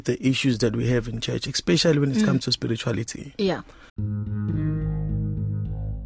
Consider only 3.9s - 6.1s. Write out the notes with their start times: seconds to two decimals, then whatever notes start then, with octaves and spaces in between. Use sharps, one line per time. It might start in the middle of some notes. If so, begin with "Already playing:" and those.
3.98 G#2
4.26 G#2
4.48 E3
4.53 G#1 D#3
4.81 G#1
5.09 G#2
5.37 G#2
5.65 G#1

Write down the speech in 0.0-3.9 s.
the issues that we have in church especially when it mm. comes to spirituality yeah